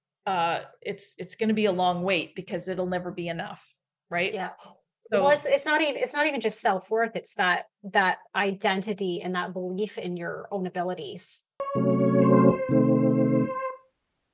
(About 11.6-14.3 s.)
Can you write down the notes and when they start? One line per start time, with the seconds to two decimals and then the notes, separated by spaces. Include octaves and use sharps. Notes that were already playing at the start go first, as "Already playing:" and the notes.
Already playing: C#5
11.75 C3 F#3 A3 C#4
12.22 C5
12.69 C3 D#3 A3 C4